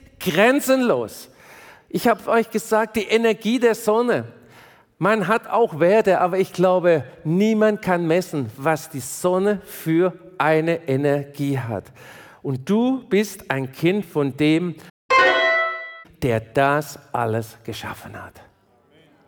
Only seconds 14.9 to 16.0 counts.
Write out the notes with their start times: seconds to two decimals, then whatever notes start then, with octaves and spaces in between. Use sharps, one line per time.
15.10 C5
15.19 F#4
15.27 E5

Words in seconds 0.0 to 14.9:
grenzenlos. Ich habe euch gesagt, die Energie der Sonne. Man hat auch Werte, aber ich glaube, niemand kann messen, was die Sonne für eine Energie hat. Und du bist ein Kind von dem,